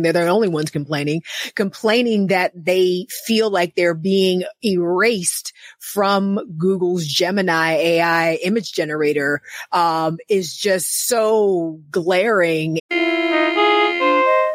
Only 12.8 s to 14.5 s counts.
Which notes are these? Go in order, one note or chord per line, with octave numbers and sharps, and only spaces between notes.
E4 F4
D#4
G#4
D4 C5
D#5